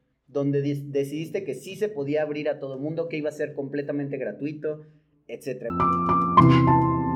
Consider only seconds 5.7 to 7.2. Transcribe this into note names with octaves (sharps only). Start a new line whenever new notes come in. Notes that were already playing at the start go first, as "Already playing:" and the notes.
Already playing: F2 E6
D6
D6
E2 C3 E3 C6
A5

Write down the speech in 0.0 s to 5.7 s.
Donde dis- decidiste que sí se podía abrir a todo mundo, que iba a ser completamente gratuito, etcétera.